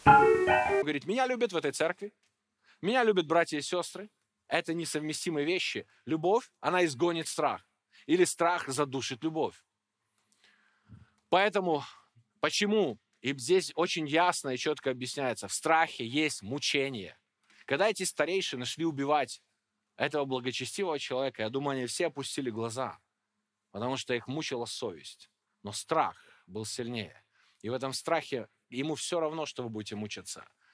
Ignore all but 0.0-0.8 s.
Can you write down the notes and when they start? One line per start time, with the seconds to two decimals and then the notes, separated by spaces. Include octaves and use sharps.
0.07 D3 G#5 C6 F6
0.19 F#4 A4
0.35 F#4
0.47 D#5 F#5 G5 A5 B5
0.66 G4 D#5 F5 G5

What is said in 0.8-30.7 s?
говорить «меня любят в этой церкви», «меня любят братья и сестры». Это несовместимые вещи. Любовь, она изгонит страх. Или страх задушит любовь. Поэтому, почему? И здесь очень ясно и четко объясняется. В страхе есть мучение– когда эти старейшины шли убивать этого благочестивого человека, я думаю, они все опустили глаза, потому что их мучила совесть. Но страх был сильнее. И в этом страхе ему все равно, что вы будете мучиться.